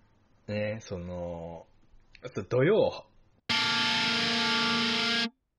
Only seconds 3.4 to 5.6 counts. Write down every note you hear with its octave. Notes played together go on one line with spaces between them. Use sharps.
A#3 A4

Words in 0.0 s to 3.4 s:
ね、その、あと土曜、